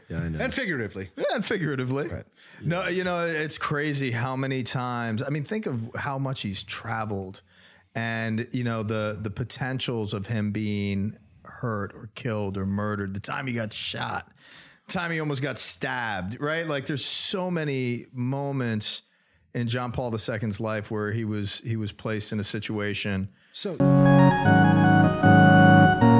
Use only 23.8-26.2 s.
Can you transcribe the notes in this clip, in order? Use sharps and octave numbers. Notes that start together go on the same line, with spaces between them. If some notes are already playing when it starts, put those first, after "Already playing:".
Already playing: C#3 F#3 C#4
G#5
A#5
G#5
G#2 D#3 F#3 C#4 F#5
G#5
G#5
F#5
D#5
G#2 D#3 F#3 C#4 F#5
A#2 A#3 C#4 A#5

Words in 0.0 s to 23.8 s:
Yeah, I know. And figuratively. Yeah, and figuratively. No, you know, it's crazy how many times. I mean, think of how much he's traveled and, you know, the the potentials of him being hurt or killed or murdered, the time he got shot, the time he almost got stabbed, right? Like there's so many moments in John Paul II's life where he was he was placed in a situation So